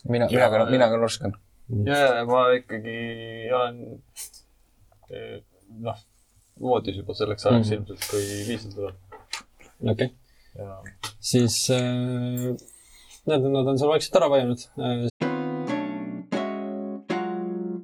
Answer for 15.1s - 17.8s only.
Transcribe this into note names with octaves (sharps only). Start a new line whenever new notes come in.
D#3 B3 C4 F4 B4 C#5
B1 A3 C#4 D4 C#5
G#3 C#4 F#4 C5 C#5 E5
F#3 G#3 F4 F#4 F5 F#5